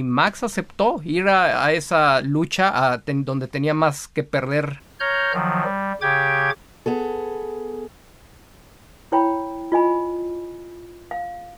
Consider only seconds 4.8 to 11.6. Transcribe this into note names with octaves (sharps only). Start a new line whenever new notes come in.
C#5 A#5 F6 G6
D#3 F3 F#3
G3
C#3 G4 G5 D6 G#6
B3 G#4 A4
E4 C#5 G5 B5
F4 D#5 G#5 B5
F5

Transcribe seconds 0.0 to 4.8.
Max aceptó ir a, esa lucha donde tenía más que perder